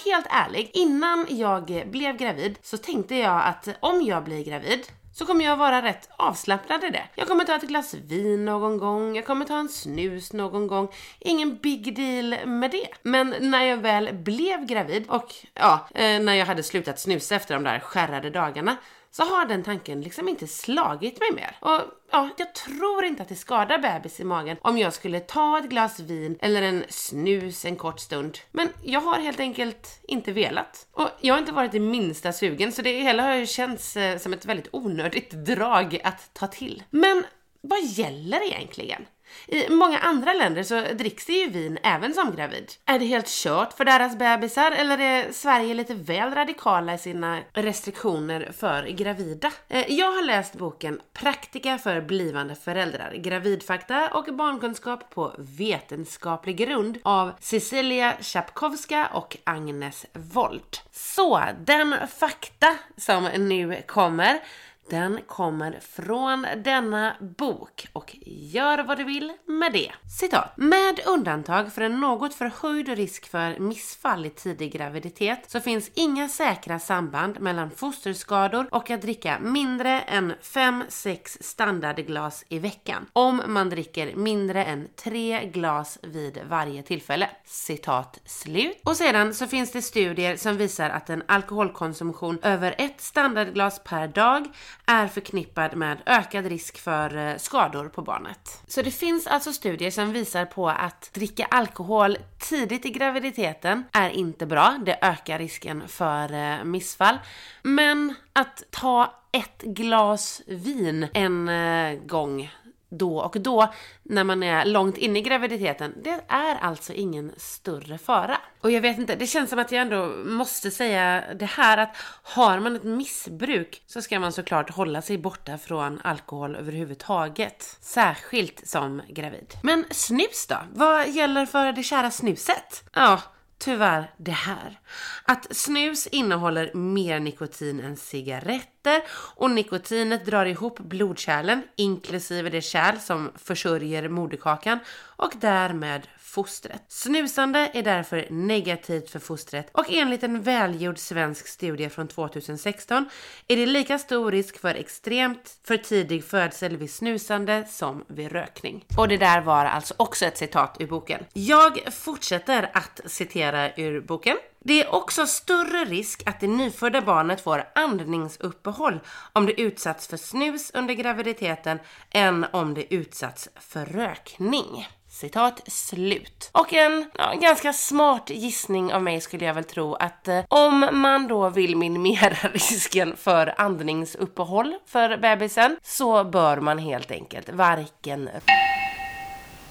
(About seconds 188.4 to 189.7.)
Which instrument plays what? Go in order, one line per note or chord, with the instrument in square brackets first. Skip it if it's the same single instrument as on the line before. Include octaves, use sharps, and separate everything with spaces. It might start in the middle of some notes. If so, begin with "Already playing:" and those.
[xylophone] G5 A#6 E7 F7